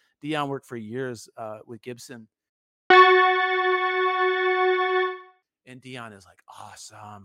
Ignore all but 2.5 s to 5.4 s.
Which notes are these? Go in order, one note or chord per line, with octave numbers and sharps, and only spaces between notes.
F#4 C#6 A6